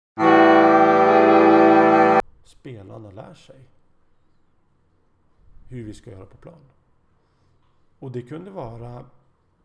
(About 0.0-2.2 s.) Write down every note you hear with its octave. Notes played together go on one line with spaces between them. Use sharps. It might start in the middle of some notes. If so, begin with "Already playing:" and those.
A2 E3 G3 F#4
G4
G#4
E4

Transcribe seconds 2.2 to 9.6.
spelarna lär sig hur vi ska göra på plan. Och det kunde vara